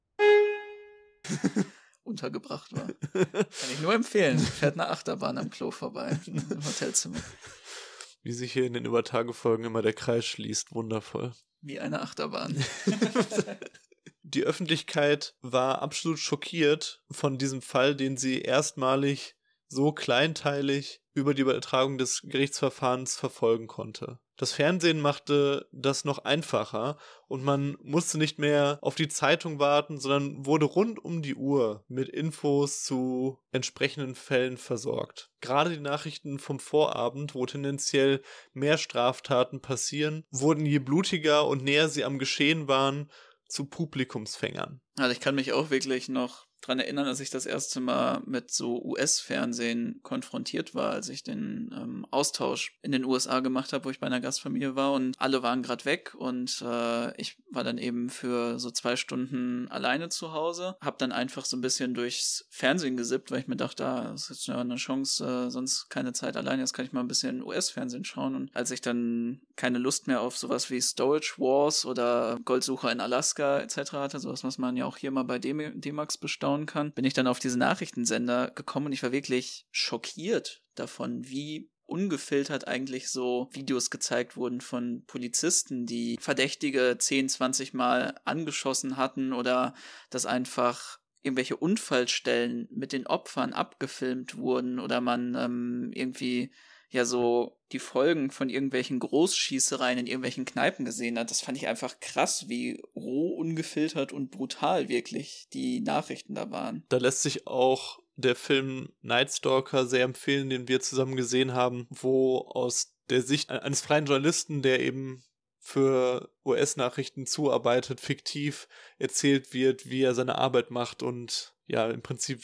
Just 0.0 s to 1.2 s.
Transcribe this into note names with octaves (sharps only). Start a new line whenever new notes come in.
G#4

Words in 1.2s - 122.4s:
untergebracht war. Kann ich nur empfehlen. Fährt eine Achterbahn am Klo vorbei im Hotelzimmer. Wie sich hier in den Übertagefolgen immer der Kreis schließt. Wundervoll. Wie eine Achterbahn. Die Öffentlichkeit war absolut schockiert von diesem Fall, den sie erstmalig so kleinteilig über die Übertragung des Gerichtsverfahrens verfolgen konnte. Das Fernsehen machte das noch einfacher und man musste nicht mehr auf die Zeitung warten, sondern wurde rund um die Uhr mit Infos zu entsprechenden Fällen versorgt. Gerade die Nachrichten vom Vorabend, wo tendenziell mehr Straftaten passieren, wurden je blutiger und näher sie am Geschehen waren, zu Publikumsfängern. Also ich kann mich auch wirklich noch dran erinnern, als ich das erste Mal mit so US-Fernsehen konfrontiert war, als ich den ähm, Austausch in den USA gemacht habe, wo ich bei einer Gastfamilie war und alle waren gerade weg und äh, ich war dann eben für so zwei Stunden alleine zu Hause, habe dann einfach so ein bisschen durchs Fernsehen gesippt, weil ich mir dachte, ah, das ist ja eine Chance, äh, sonst keine Zeit alleine, jetzt kann ich mal ein bisschen US-Fernsehen schauen und als ich dann keine Lust mehr auf sowas wie Storage Wars oder Goldsucher in Alaska etc. hatte, sowas, was man ja auch hier mal bei D-Max bestaunt schauen kann, bin ich dann auf diese Nachrichtensender gekommen und ich war wirklich schockiert davon, wie ungefiltert eigentlich so Videos gezeigt wurden von Polizisten, die Verdächtige 10, 20 Mal angeschossen hatten oder dass einfach irgendwelche Unfallstellen mit den Opfern abgefilmt wurden oder man ähm, irgendwie ja so die Folgen von irgendwelchen Großschießereien in irgendwelchen Kneipen gesehen hat, das fand ich einfach krass, wie roh, ungefiltert und brutal wirklich die Nachrichten da waren. Da lässt sich auch der Film Night Stalker sehr empfehlen, den wir zusammen gesehen haben, wo aus der Sicht eines freien Journalisten, der eben für US-Nachrichten zuarbeitet, fiktiv erzählt wird, wie er seine Arbeit macht und ja, im Prinzip